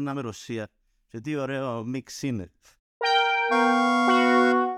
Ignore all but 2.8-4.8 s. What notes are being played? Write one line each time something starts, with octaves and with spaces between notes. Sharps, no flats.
A#4 G5
B3 F5 C#6
F#4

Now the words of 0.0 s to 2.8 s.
να είμαι Ρωσία. Και τι ωραίο μίξ είναι.